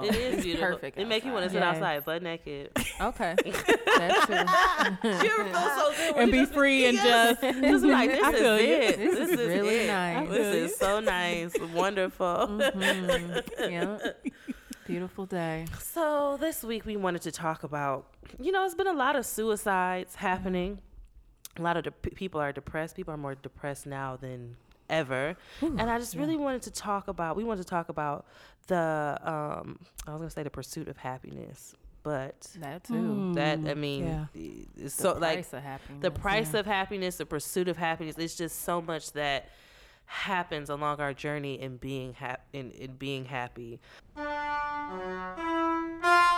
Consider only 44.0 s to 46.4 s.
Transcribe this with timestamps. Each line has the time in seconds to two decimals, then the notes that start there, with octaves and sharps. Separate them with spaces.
44.16 D4
44.89 F#3
45.37 E4
46.03 F4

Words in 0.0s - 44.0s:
It is beautiful. perfect. It make you want to sit Yeah. outside butt naked. Okay. That's true. you ever feel so good when and be just- free and Yes. just just like this I is feel you. it. This This, is is really it. nice. This is so nice, wonderful. Mhm. Yeah. Beautiful day. So this week we wanted to talk about, you know, it's been a lot of suicides happening. A lot of de- people are depressed. People are more depressed now than ever. and I just really wanted to talk about. We wanted to talk about the. Um, I was going to say the pursuit of happiness, but That too. that I mean, yeah. it's The so like price of happiness. the price of happiness, the pursuit of happiness. It's just so much that happens along our journey in being hap- in, in being happy.